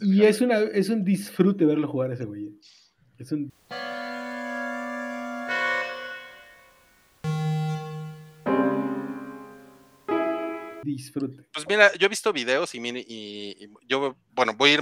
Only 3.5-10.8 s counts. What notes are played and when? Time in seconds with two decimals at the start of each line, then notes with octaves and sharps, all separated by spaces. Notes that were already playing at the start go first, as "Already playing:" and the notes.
3.71 B3 C#5 D5 F5
5.49 F#4 B4 C5
7.24 D#3
8.46 C#3 G3 G#3 C4
10.08 E4 G#4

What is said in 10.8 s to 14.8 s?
disfrute. Pues mira, yo he visto videos y, y, yo, bueno, voy a ir